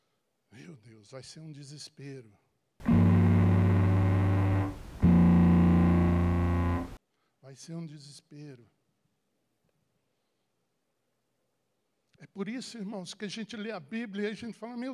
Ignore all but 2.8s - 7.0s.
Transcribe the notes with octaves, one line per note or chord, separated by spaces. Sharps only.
G2 F3 A#3
F2 F3 A#3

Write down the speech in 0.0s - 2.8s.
Meu Deus, vai ser um desespero.